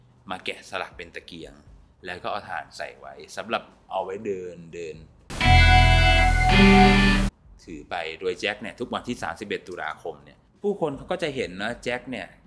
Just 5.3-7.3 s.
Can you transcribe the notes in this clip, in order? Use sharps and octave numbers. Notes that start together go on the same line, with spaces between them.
E1 B2 E4 F#5 C7
G3 D4 G#4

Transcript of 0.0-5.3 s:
มาแกะสลักเป็นตะเกียงแล้วก็เอาถ่านใส่ไว้สำหรับเอาไว้เดินเดิน